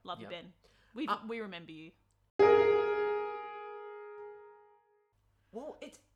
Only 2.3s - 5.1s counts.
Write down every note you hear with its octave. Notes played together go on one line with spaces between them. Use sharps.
G#4 A#4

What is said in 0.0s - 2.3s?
love yep. you, Ben. We Uh, we remember you.